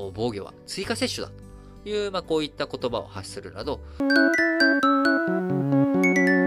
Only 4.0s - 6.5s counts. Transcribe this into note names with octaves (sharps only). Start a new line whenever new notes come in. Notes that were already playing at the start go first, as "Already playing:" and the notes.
Already playing: C#4
G6
E4 F#6
B6
E4 A6
C#4 G6
C#4 E6
E4 F#6
F#3
C#3
C#4
F#3
C#7
C#4 B6
A6